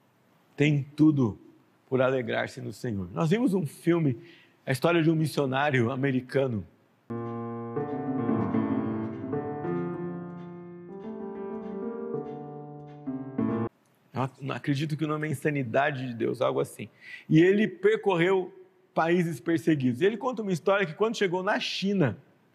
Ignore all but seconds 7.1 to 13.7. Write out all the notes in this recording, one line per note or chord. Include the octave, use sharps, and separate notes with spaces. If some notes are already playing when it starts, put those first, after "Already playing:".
Already playing: A#2
D3
C3
C3
A#2
A2
G2
A2
C3
C3
D3
F3
F3
G3
A3
G3
G3
A3
G3
G3
A#3
D3
C3
A2
A#2